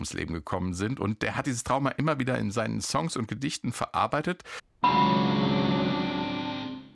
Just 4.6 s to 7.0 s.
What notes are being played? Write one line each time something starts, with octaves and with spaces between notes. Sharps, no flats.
C#2 F#3 C4 D4 G#4 B5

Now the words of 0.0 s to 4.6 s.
ums Leben gekommen sind. Und der hat dieses Trauma immer wieder in seinen Songs und Gedichten verarbeitet.